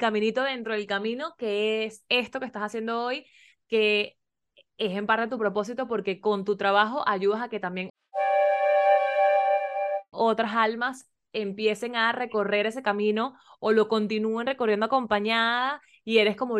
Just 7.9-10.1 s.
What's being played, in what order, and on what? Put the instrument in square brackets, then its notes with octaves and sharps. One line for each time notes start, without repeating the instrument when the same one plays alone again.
[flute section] C#5 D5 G5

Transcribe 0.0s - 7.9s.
caminito dentro del camino, que es esto que estás haciendo hoy, que es en parte tu propósito porque con tu trabajo ayudas a que también